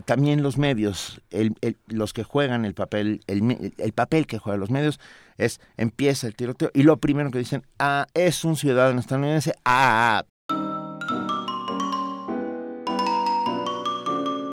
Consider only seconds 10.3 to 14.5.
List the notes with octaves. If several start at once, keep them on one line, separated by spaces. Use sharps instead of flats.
D#3 G3 C4 D#4 E6
F6
B2 G3 A#3 D#4 F#4 E6
D6
C6
G3 A#3 C#4 C6
C#6
C6
G#3 B3 E4 G4
G3 B3 E4 G4 B5
B5
A#5
A#5
B2 F#3 B3 D4 F4 B5
C#6
D6
C#3 F3 A3 D4 F#4 D6
D6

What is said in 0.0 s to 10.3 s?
también los medios, el, los que juegan el papel, el, el, papel que juegan los medios es, empieza el tiroteo y lo primero que dicen, ah, es un ciudadano estadounidense, ah,